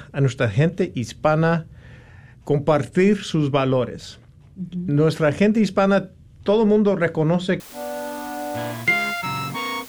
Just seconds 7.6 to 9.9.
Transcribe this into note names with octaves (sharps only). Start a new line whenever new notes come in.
B3 D4
A#2 E4
G#3 F4 F5 C7
A#2 C#3 F#3 A#5 E6
C4 A#4 B4 A#5 C#6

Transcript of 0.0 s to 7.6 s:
a nuestra gente hispana compartir sus valores. Nuestra gente hispana todo el mundo reconoce